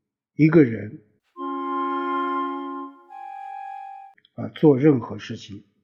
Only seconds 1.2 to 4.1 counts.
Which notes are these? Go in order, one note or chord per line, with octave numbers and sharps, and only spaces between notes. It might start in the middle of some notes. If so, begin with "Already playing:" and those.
C#4 F4 C6
G5 G#5